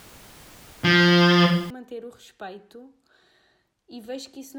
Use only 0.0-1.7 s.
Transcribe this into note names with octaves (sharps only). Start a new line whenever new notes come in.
F3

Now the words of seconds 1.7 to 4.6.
manter o respeito e vejo que isso